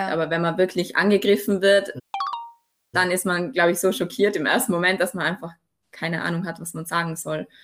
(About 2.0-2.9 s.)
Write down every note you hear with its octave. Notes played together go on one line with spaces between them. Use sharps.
G5
C#6
D6
A#5